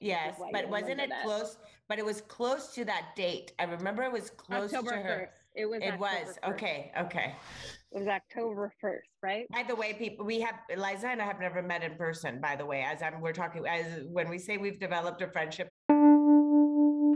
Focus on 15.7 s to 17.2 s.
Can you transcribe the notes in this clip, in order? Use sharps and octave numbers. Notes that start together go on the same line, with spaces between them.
D4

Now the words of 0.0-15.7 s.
Yes, but wasn't it that. close? But it was close to that date. I remember it was close October to her. 1st. It was. It October was 1st. okay. Okay. It was October first, right? By the way, people, we have Liza and I have never met in person. By the way, as I'm, we're talking, as when we say we've developed a friendship